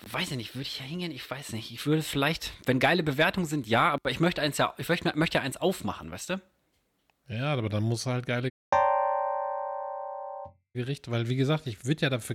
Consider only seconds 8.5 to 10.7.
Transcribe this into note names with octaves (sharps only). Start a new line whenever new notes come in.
C#5 D5 G5 A5 A#5 C6